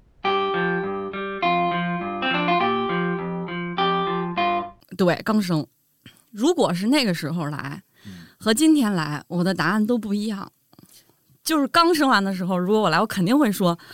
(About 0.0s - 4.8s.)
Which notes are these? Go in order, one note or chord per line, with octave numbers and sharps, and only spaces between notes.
G2 G4
F3
G2
G3
F2 F4
F3
G2
C4
F3 D4
F4
A#2 G4
F3
F2
F3
F2 G4
F3
G2 F4